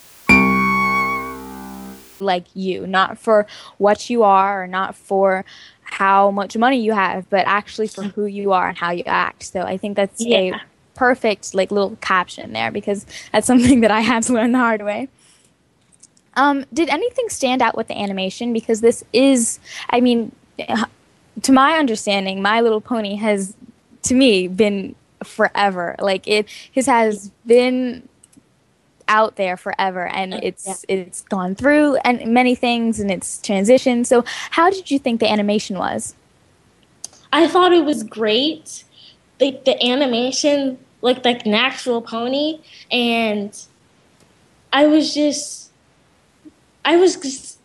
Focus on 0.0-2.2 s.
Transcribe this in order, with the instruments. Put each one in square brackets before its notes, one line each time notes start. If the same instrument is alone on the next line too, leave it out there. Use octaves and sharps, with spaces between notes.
[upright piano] C2 [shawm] C#6 [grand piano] D7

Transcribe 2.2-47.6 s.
like you, not for what you are or not for how much money you have, but actually for who you are and how you act. So I think that's Yeah. a perfect like little caption there because that's something that I had to learn the hard way. Um, did anything stand out with the animation? Because this is, I mean, to my understanding, My Little Pony has, to me, been forever. Like it, his has been out there forever, and it's it's gone through and many things, and it's transitioned. So, how did you think the animation was? I thought it was great. Like the animation looked like an actual pony, and I was just, I was, just,